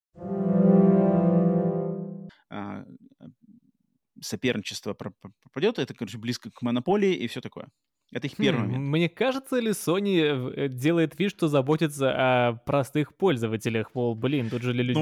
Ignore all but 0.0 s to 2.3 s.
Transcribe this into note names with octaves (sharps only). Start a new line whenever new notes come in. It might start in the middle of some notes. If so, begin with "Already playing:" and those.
E3 F3 G3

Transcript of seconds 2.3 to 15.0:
а, соперничество пропадет, это, короче, близко к монополии и все такое. Это их первый хм, момент. Мне кажется, ли Sony э, делает вид, что заботится о простых пользователях? Мол, блин, тут же для людей.